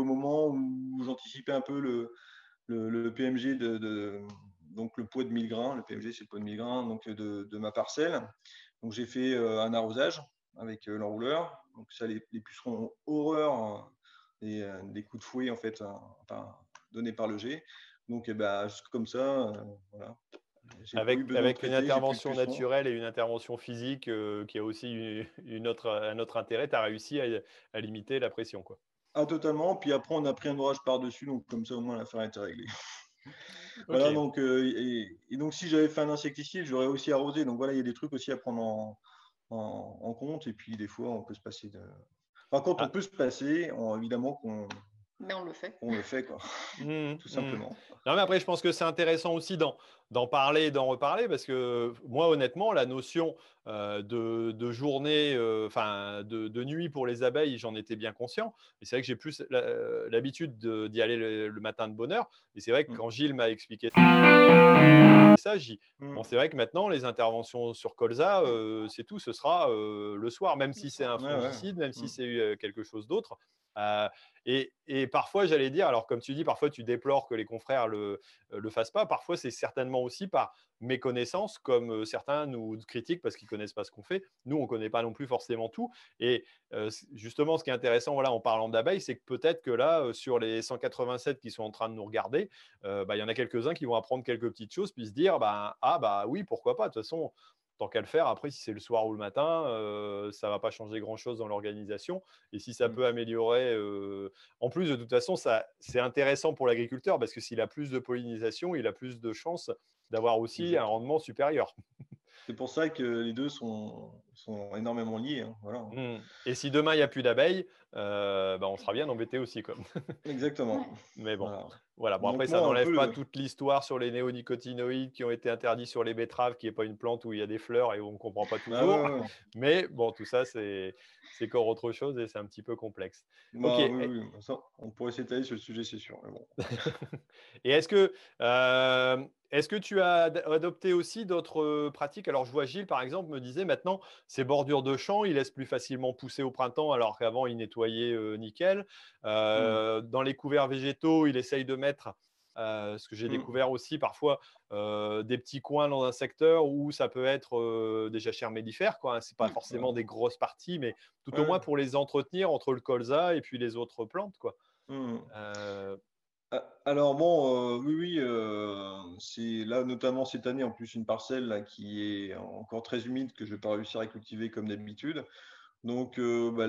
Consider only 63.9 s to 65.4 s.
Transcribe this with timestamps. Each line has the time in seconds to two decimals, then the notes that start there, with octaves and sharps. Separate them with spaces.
63.97 F3 B3
64.23 D4
64.48 F3
64.74 D3 D#4
65.01 G#3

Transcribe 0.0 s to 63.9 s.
moment où j'anticipais un peu le, le, PMG de, donc le pot de 1000 grains. Le PMG, c'est le pot de 1000 grains donc de, ma parcelle. Donc j'ai fait euh, un arrosage avec euh, l'enrouleur. Donc ça, les, pucerons ont horreur hein, euh, des, coups de fouet en fait, hein, donnés par le G. Donc ben, juste comme ça, voilà, avec, avec une intervention naturelle et une intervention physique euh, qui a aussi une, autre, un autre intérêt, tu as réussi à, limiter la pression. Quoi. Ah, totalement. Puis après, on a pris un orage par-dessus, donc comme ça, au moins, l'affaire était réglée. voilà, donc, euh, et, donc, si j'avais fait un insecticide, j'aurais aussi arrosé. Donc voilà, il y a des trucs aussi à prendre en, en, compte. Et puis, des fois, on peut se passer de. Enfin, quand on ah. peut se passer, évidemment qu'on mais on le fait. On le fait, quoi. Mmh, Tout simplement. Mmh. Non, mais après, je pense que c'est intéressant aussi d'en parler et d'en reparler parce que moi, honnêtement, la notion euh, de, journée, euh, enfin de, nuit pour les abeilles, j'en étais bien conscient. Mais c'est vrai que j'ai plus euh, l'habitude d'y aller le, matin de bonne heure. Et c'est vrai que mmh. quand Gilles m'a expliqué